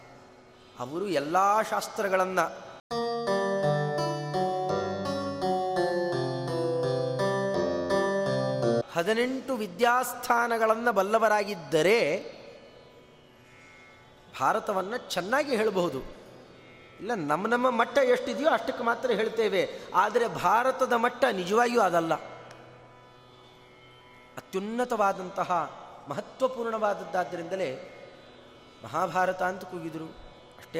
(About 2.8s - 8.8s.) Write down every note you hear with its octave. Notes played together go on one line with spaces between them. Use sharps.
A#3
G3
D3
E4
F#3
G2
C#4
F#3
F3
C3
E3
C3
G3
F2
G3
C3
A#2